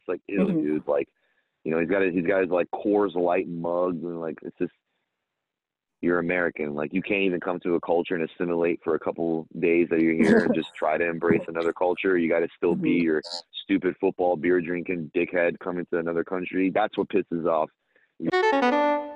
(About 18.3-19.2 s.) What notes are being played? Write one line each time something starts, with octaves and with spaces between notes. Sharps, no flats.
F#4
A4
C#4
B3
D4